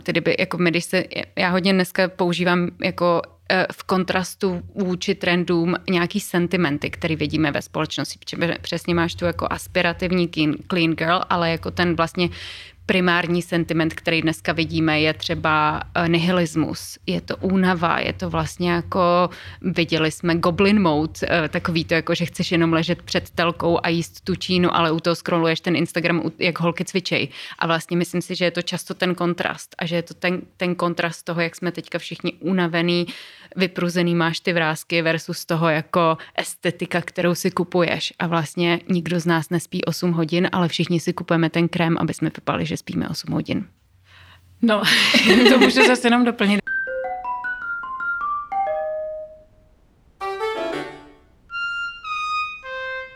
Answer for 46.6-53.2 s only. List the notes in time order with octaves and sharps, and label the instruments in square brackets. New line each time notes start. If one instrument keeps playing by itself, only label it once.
[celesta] G6
C5
F#5
B5
F#6
F6
C6
F6
D6
G5
D#5
[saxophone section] G4
A4
E2 C#4 E4 F4 E5
D3 D4 F#4 G4
[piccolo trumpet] F6
D#6
C5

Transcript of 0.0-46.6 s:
Tedy by, jako my, když se, já hodně dneska používám jako eh, v kontrastu vůči trendům nějaký sentimenty, které vidíme ve společnosti. Přesně máš tu jako aspirativní clean girl, ale jako ten vlastně primární sentiment, který dneska vidíme, je třeba eh, nihilismus, je to únava, je to vlastně jako, viděli jsme goblin mode, eh, takový to jako, že chceš jenom ležet před telkou a jíst tu čínu, ale u toho scrolluješ ten Instagram, jak holky cvičej. A vlastně myslím si, že je to často ten kontrast a že je to ten, ten kontrast toho, jak jsme teďka všichni unavený, vypruzený máš ty vrázky versus toho jako estetika, kterou si kupuješ. A vlastně nikdo z nás nespí 8 hodin, ale všichni si kupujeme ten krém, aby jsme vypali, že spíme 8 hodin. No, to můžu zase jenom doplnit.